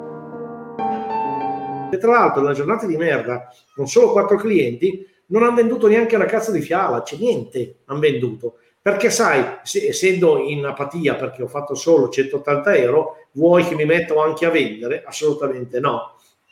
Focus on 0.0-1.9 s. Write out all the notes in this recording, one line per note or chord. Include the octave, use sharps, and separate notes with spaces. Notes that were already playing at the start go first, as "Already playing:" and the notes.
Already playing: G2 D#3 A#3
A#3
A3 G5
A5
C#3
G5
C#3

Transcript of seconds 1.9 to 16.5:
E tra l'altro, nella giornata di merda, con solo 4 clienti, non hanno venduto neanche una cazzo di fiala, c'è niente, hanno venduto. Perché sai, se, essendo in apatia perché ho fatto solo 180 euro, vuoi che mi metto anche a vendere? Assolutamente no.